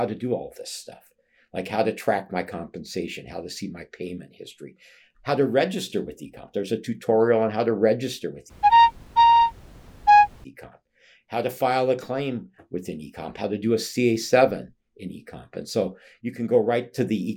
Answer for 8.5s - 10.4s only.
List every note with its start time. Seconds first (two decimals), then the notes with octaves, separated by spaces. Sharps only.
8.63 G#5
8.71 A#5
9.17 A#5
10.07 G#5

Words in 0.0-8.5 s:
to do all this stuff like how to track my compensation, how to see my payment history, how to register with eComp. There's a tutorial on how to register with